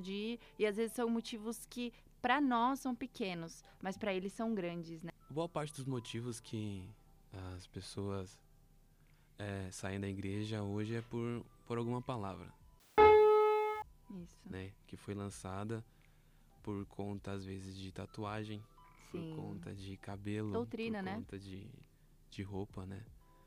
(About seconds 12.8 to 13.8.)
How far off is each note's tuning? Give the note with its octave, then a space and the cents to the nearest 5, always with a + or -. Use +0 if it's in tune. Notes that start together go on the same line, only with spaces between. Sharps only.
G#4 +45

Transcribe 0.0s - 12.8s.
de ir, e às vezes são motivos que para nós são pequenos, mas para eles são grandes, né? Boa parte dos motivos que as pessoas é, saem da igreja hoje é por, por alguma palavra.